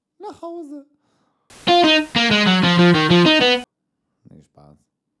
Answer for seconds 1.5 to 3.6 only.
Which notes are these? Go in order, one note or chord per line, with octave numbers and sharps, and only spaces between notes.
F4
D#4
A#3
G#3
F#3
F3
F3
D#3
F3
D#4
B3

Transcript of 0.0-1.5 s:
Nach Hause.